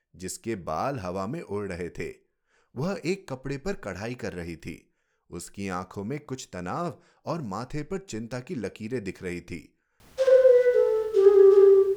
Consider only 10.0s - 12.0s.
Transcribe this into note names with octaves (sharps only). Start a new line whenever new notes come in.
C5
B4
C5
B4
A4
G4
G#4
G4
G#4
G4